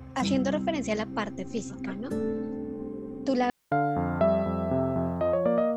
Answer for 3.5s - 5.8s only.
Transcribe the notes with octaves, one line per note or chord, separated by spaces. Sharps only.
D3 F5
F2
G3 E5
F2
C3
F2
F3 D#5
C#5
A#3 D5
D#5